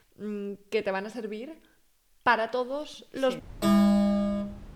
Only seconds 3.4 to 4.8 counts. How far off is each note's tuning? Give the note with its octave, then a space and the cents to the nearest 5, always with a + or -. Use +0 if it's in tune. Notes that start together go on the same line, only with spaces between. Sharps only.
G#3 -45 E4 +0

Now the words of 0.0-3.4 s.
mm, que te van a servir para todos los Sí.